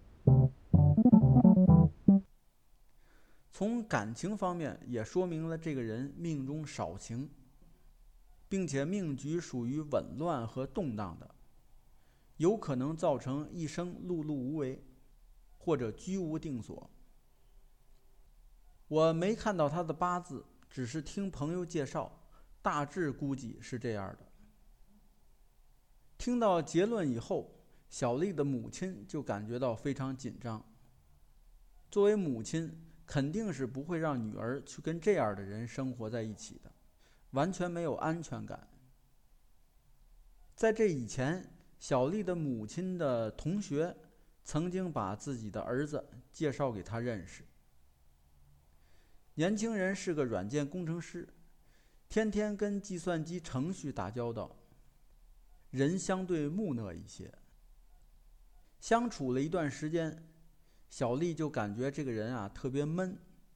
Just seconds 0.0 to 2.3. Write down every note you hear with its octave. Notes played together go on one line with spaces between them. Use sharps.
D2 C3
F#2 D3 E3
A3
B3
F#3 A3
D2 C3
B3
F#3 A3
F#3
E2 D3 E3 G3
G3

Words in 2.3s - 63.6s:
从感情方面，也说明了这个人命中少情，并且命局属于紊乱和动荡的，有可能造成一生碌碌无为，或者居无定所。我没看到他的八字，只是听朋友介绍，大致估计是这样的。听到结论以后，小丽的母亲就感觉到非常紧张。作为母亲，肯定是不会让女儿去跟这样的人生活在一起的，完全没有安全感。在这以前，小丽的母亲的同学曾经把自己的儿子介绍给她认识。年轻人是个软件工程师，天天跟计算机程序打交道。人相对木讷一些，相处了一段时间，小丽就感觉这个人啊特别闷、